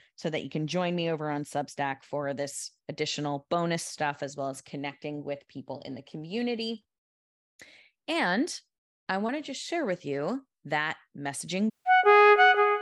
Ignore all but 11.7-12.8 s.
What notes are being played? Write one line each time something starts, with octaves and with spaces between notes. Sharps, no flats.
F#5
G#4
F#5
G#4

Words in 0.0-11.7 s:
so that you can join me over on Substack for this additional bonus stuff as well as connecting with people in the community. And I want to share with you that messaging